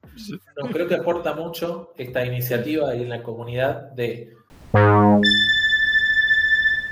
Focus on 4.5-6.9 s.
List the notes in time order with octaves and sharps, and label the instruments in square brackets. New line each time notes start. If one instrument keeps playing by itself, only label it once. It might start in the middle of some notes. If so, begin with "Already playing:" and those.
[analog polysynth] G#2
A6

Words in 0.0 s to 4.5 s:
no, creo que aporta mucho esta iniciativa ahí en la comunidad de